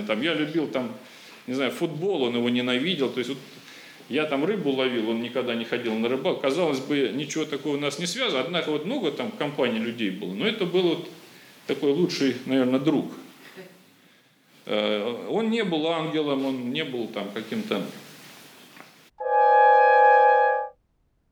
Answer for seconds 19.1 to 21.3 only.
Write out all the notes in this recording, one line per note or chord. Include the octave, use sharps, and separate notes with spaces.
B4 C5 D5 D#5 G5 G#5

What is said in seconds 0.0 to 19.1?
Там, я любил там, не знаю, футбол, он его ненавидел. То есть вот, я там рыбу ловил, он никогда не ходил на рыбалку. Казалось бы, ничего такого у нас не связано, однако вот много там компаний людей было, но это был вот такой лучший, наверное, друг. Э, он не был ангелом, он не был там каким-то